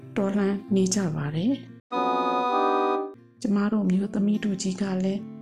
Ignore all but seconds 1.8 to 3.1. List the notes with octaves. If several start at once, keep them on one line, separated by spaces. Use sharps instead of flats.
F2 F#3 B3 C#4 D#6
D4 D#4 G4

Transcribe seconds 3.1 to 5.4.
ကျမတို့မျိုးသမီးတို့ကြီးကလည်း